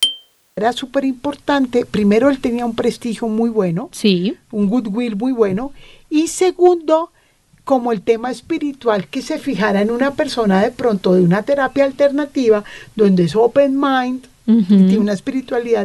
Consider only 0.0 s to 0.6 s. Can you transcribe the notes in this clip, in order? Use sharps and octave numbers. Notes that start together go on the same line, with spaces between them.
G7